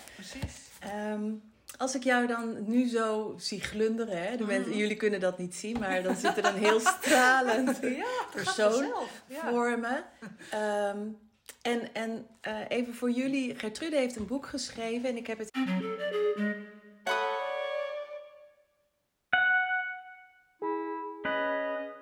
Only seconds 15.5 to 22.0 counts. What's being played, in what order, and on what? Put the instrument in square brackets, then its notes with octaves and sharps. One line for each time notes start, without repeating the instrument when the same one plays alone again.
[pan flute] C4
F#3
A4
D5
G#4
G#3
[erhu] A4 [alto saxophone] C#5 [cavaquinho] F#5 B5 D#6
[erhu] D5
[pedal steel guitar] F#5
[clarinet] E4 [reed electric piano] G#4
[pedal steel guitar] C#4 B4 [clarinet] D#5